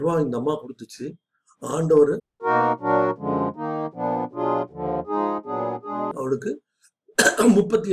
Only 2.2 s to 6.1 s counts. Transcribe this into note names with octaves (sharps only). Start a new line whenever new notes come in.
B2 A#3 D#4 F#4 A#4
A#2 F#3 D4 F#4 A#4
F#2 D3 F3 G#3
D#3 A#3 D#4
A#2 F3 B3 D4
B2 F#3 D4 F4 G#4
D#2 D3 F3
F3 G#3 D#4 G#4
A#2 F#3 B3 D4 G#4
B2 G#3 D4 G#4